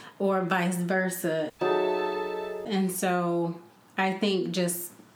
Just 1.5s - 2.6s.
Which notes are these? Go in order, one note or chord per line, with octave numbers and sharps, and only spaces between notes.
F#3 D#4 G#4 A4 E5 A5